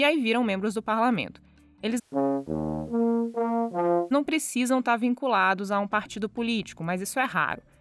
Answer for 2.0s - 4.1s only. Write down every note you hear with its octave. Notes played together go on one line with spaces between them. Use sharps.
C#3
D#2
A#3
A#3
F3